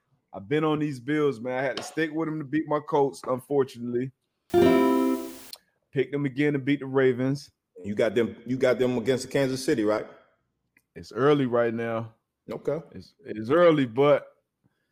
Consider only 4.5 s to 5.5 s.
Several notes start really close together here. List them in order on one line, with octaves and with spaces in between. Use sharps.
F4 G4 C4 E4